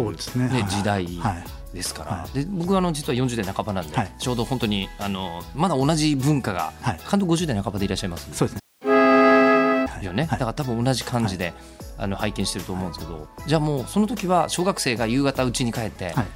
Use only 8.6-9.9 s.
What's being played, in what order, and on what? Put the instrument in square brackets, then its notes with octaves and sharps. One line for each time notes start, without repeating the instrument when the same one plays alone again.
[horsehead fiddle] C4 E5 [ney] G#4